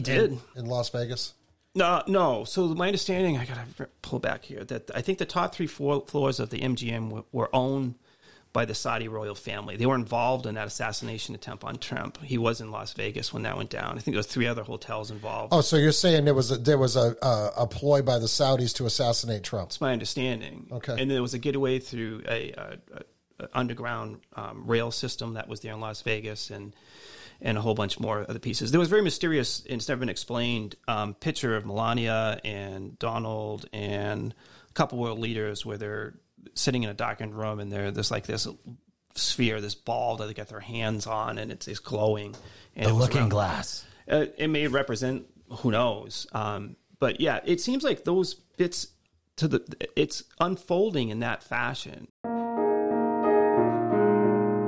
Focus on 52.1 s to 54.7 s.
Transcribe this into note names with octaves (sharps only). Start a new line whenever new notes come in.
A#3
D#4 G#4 D#5
A#3
D#4 G#4 D#5
A#2
G#3 D#4
A#2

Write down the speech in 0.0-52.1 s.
did. in, in Las Vegas? No, no. So my understanding, I gotta pull back here. That I think the top three floor, floors of the MGM were, were owned by the Saudi royal family. They were involved in that assassination attempt on Trump. He was in Las Vegas when that went down. I think there was three other hotels involved. Oh, so you're saying there was a, there was a, a a ploy by the Saudis to assassinate Trump? That's my understanding. Okay. And there was a getaway through a, a, a, underground um, rail system that was there in Las Vegas, and and a whole bunch more other pieces. There was a very mysterious, and it's never been explained, um, picture of Melania and Donald and a couple world leaders where they're sitting in a darkened room, and they're there's like this sphere, this ball that they get their hands on, and it's, it's glowing. And The it looking around- glass. uh, it may represent who knows. Um, but yeah, it seems like those bits to the it's unfolding in that fashion.